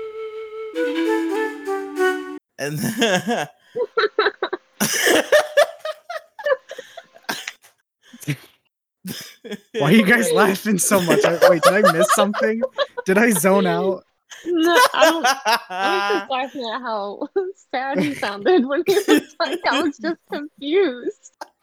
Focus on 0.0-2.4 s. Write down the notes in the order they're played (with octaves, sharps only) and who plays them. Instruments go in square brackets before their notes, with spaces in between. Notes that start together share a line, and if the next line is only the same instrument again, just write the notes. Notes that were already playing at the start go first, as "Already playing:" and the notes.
Already playing: [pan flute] A4
[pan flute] E4 [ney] B4
[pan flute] D4
E4
[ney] A4
G4
[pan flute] D4 [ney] A4
[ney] G4
F#4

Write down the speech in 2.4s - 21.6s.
And Why are you guys laughing so much? I, wait, did I miss something? Did I zone out? no, I don't. I was just laughing at how sad he sounded when he was like, I was just confused.